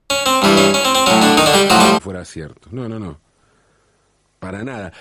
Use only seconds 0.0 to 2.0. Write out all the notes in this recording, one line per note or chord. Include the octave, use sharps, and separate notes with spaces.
C#4
C4
G2 E3 G3
C#4
C#4
C4
C4
A2 F#3 C#4
D3 D4
D#3 D#4
D3 D4
G3 G4
A2 F3 F#3 F#4
G3 G4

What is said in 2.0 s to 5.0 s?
fuera cierto. No, no, no. Para nada.